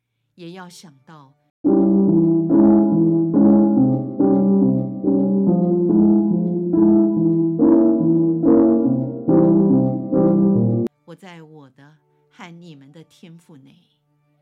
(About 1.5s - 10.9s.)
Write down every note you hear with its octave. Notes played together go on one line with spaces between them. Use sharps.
G3 C#4 E4
E3
G#3 C#4 E4
E3
G#3 C#4 E4
C3
G3 C#4
C3
G3 C#4
F3
G#3 E4
F3
G#3 E4
E3
A#3 C#4 E4
E3
A#3 C#4 E4
C3
E3 G3 C4
C3
E3 G3 C4
A#2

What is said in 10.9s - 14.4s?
我在我的和你们的天父内。